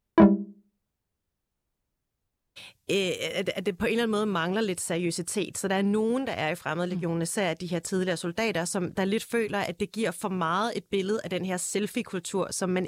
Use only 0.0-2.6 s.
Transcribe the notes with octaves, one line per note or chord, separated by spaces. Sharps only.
G3 G#3 E4